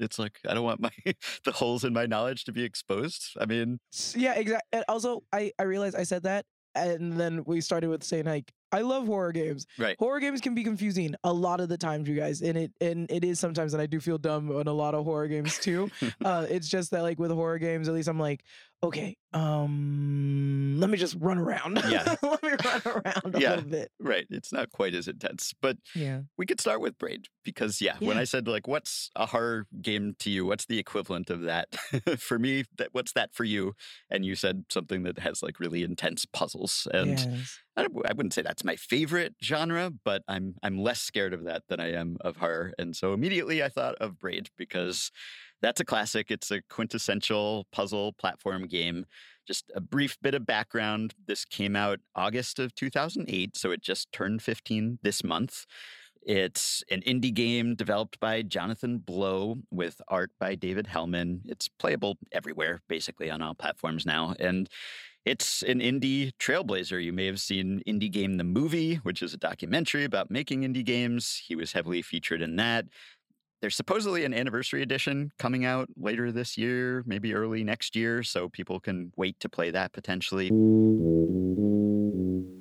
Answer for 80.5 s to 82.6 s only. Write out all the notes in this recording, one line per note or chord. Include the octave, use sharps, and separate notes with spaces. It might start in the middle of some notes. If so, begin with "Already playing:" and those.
Already playing: A2
E2
F#2
G#2
F#2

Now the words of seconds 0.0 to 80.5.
It's like I don't want my the holes in my knowledge to be exposed. I mean, yeah, exactly. Also, I I realized I said that and then we started with saying like I love horror games. Right. Horror games can be confusing a lot of the times, you guys, and it and it is sometimes, and I do feel dumb on a lot of horror games too. uh, it's just that like with horror games, at least I'm like, okay, um, let me just run around. Yeah. let me run around a yeah. little bit. Right. It's not quite as intense, but yeah, we could start with Braid because yeah, yeah, when I said like, what's a horror game to you? What's the equivalent of that for me? That what's that for you? And you said something that has like really intense puzzles and. Yes. I, I wouldn't say that's my favorite genre, but I'm I'm less scared of that than I am of horror. And so immediately I thought of Braid because that's a classic. It's a quintessential puzzle platform game. Just a brief bit of background. This came out August of 2008, so it just turned 15 this month. It's an indie game developed by Jonathan Blow with art by David Hellman. It's playable everywhere, basically on all platforms now. And it's an indie trailblazer. You may have seen Indie Game the Movie, which is a documentary about making indie games. He was heavily featured in that. There's supposedly an anniversary edition coming out later this year, maybe early next year, so people can wait to play that potentially.